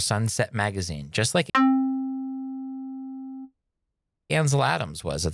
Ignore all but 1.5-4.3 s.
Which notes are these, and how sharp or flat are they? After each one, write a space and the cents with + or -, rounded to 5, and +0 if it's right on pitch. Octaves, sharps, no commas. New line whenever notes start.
C4 +20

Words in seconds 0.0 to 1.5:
Sunset magazine, just like